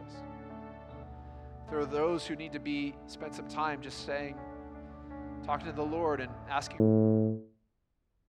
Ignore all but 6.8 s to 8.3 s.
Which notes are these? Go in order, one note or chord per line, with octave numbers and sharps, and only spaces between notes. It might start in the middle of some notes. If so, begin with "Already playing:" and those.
Already playing: A2